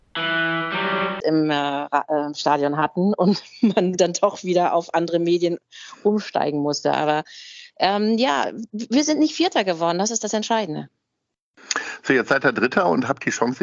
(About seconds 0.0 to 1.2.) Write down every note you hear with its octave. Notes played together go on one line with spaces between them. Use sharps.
E3
F#3 G3